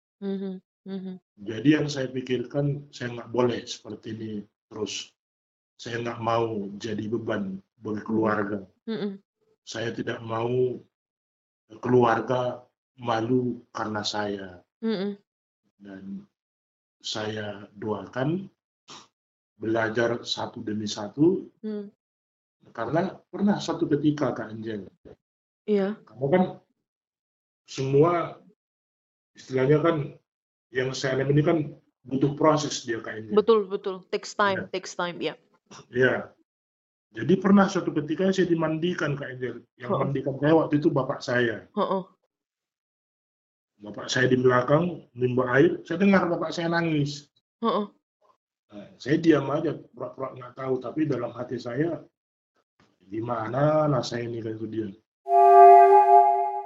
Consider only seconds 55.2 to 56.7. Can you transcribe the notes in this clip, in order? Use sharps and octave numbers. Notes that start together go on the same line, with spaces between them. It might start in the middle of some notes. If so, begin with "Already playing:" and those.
G4 F5 G#5